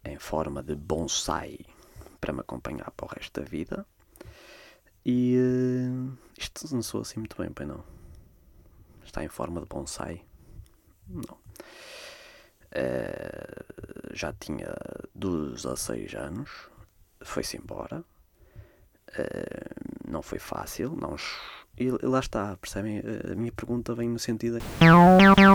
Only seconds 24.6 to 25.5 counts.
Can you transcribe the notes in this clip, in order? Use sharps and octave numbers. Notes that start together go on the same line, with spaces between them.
E3
F3
F#3
G3
G3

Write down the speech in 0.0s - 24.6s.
em forma de bonsai para me acompanhar para o resto da vida. E uh, isto não sou assim muito bem, bem não. Está em forma de bonsai. Não. Uh, já tinha 16 anos. Foi-se embora. Uh, não foi fácil. Não, e lá está, percebem? A minha pergunta vem no sentido